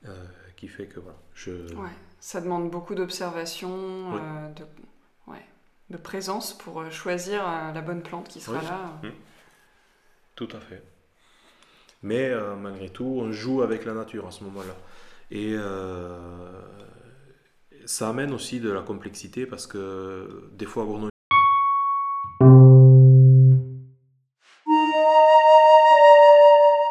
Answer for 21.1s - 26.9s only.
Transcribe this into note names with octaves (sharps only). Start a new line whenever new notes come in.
C#6
C3
D#4 A#5
D#5
D5